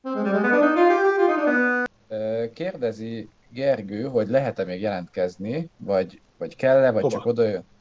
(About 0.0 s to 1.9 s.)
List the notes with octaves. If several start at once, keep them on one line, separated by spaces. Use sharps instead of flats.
C4
G#3
G3
G#3
B3
D4
D#4
F4
G4
G4
F4
D#4
D4
B3